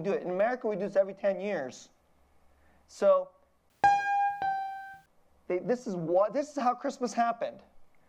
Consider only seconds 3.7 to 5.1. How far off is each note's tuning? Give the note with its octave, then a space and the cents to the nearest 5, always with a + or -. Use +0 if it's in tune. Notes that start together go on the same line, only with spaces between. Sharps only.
G5 +45
G5 -15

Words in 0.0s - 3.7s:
do. In America, we do this every 10 years. So,